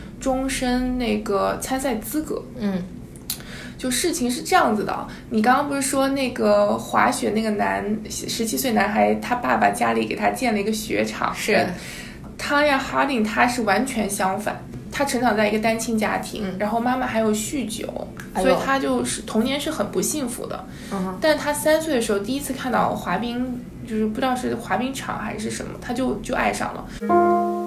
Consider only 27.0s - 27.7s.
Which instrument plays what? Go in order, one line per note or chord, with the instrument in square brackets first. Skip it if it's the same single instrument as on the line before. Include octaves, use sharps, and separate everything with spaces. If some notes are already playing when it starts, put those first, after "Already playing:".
Already playing: [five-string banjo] G#3 A#4
[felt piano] F4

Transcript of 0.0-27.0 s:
终身那个参赛资格。嗯。就事情是这样子的，你刚刚不是说那个滑雪那个男十七岁男孩，他爸爸家里给他建了一个雪场，是。他呀哈丁他是完全相反，他成长在一个单亲家庭，嗯然后妈妈还有酗酒，哎所以他就是童年是很不幸福的。嗯但他三岁的时候第一次看到滑冰，就是不知道是滑冰场还是什么，他就就爱上了。